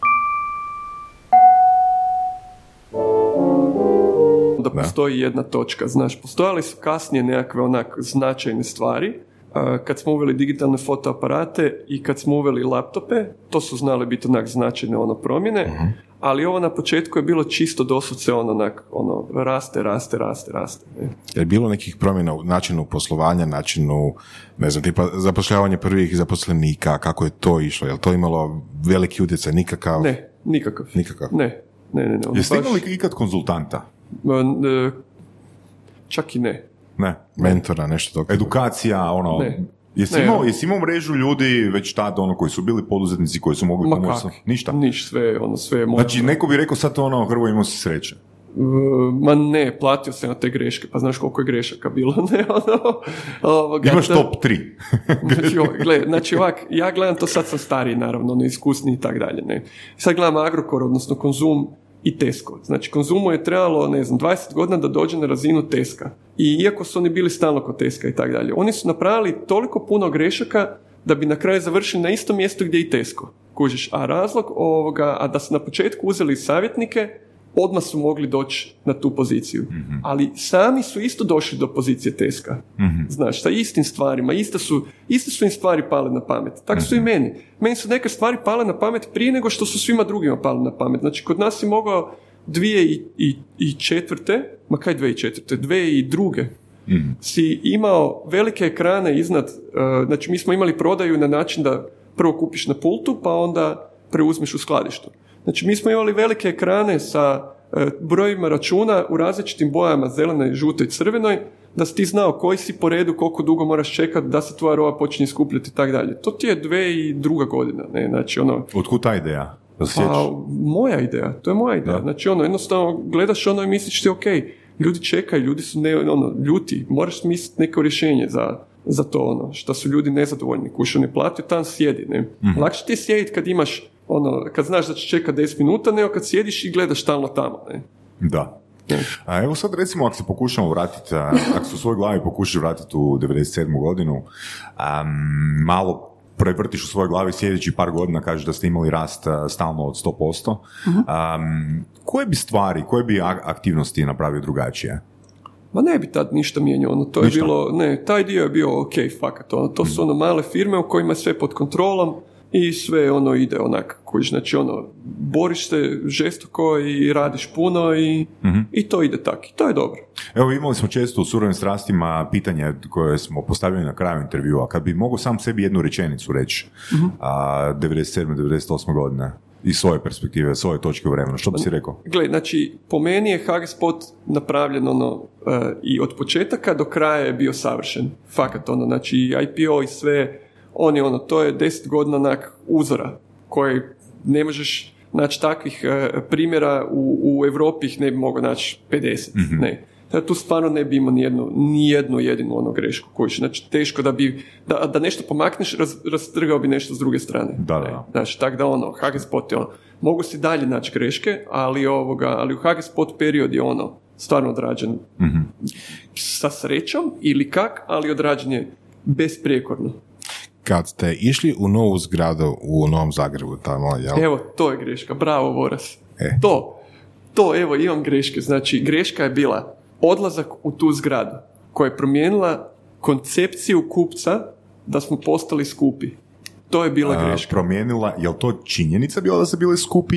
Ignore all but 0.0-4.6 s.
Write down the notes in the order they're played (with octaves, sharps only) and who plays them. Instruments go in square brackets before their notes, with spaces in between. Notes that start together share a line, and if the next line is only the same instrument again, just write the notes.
[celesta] D6 D7
F#5
[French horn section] F#2 A2 E4 A4 D5
D3 F3 C#4
G2 G#3 F4 G4 B4
G2 D3 A#4